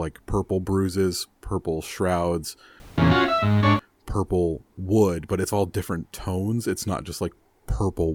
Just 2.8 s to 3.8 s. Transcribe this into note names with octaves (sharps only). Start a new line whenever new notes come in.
E2 A#2 C#3
C#4 F4 F#4
E5
G#2
G#2 D4 C#5